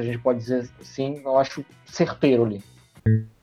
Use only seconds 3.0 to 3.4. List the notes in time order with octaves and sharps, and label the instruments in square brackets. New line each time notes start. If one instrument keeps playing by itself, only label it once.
[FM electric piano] A2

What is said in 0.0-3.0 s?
gente pode dizer assim, eu acho certeiro ali.